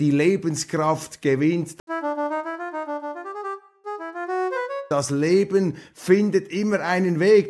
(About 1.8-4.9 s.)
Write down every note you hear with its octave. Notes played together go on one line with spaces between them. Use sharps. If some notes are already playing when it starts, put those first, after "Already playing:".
E4
D4
D4
D#4
E4
F4
D#4
D4
D4
F4
G4
G#4
G4
G#4
E4
F4
F#4
C5
B4
C#5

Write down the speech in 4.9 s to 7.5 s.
Das Leben findet immer einen Weg.